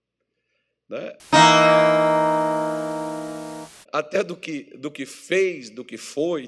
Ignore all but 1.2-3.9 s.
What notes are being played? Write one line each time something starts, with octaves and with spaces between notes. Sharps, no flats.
E3 A#3 D#4